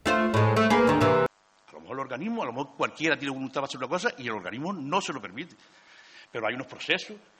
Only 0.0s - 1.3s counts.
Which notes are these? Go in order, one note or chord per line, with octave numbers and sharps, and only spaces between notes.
A3 F4 C5
A2 G#3
A3
A#3 G#4 B4
D2 D#3
C3 E3 A#3